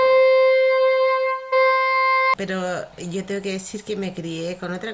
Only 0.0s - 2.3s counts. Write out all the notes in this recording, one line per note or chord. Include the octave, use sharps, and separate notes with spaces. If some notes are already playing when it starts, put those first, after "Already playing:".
Already playing: C5
C5